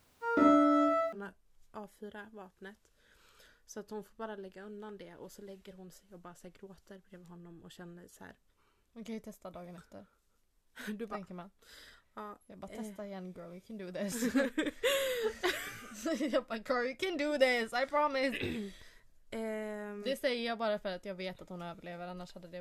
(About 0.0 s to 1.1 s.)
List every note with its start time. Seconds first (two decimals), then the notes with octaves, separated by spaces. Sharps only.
0.22 A#4
0.37 D4 E5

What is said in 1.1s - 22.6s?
kunna avfyra vapnet. Så att hon får bara lägga undan det och så lägger hon sig och bara så här gråter bredvid honom och känner så här. Man kan ju testa dagen efter. Du bara, Tänker man. ja, Jag bara Eh. testa igen girl, you can do this. jag bara girl you can do this, I promise. ehm, Det säger jag bara för att jag vet att hon överlever annars hade det